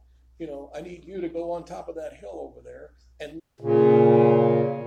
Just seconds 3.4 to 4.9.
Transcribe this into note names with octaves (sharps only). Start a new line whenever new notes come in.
A#2 C#3